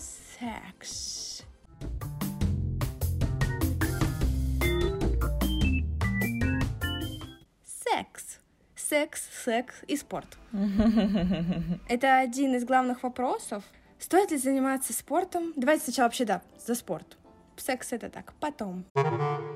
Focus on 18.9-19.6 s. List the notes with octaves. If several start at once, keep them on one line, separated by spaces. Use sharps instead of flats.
C#3
D#3
A#2
D3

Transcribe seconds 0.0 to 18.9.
секс. Секс. Секс, секс и спорт. Это один из главных вопросов. Стоит ли заниматься спортом? Давайте сначала вообще, да, за спорт. Секс это так, потом,